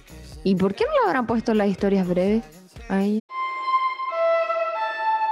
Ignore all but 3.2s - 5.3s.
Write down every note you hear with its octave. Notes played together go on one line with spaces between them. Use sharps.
C6
E5
A5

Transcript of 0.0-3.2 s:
¿Y por qué no le habrán puesto las historias breves? Ahí.